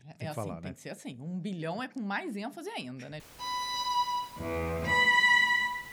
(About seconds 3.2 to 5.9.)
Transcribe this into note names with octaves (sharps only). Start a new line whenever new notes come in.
B5
E2
B5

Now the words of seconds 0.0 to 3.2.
que tem é que assim, falar, tem né? que ser assim. Um bilhão é com mais ênfase ainda, né?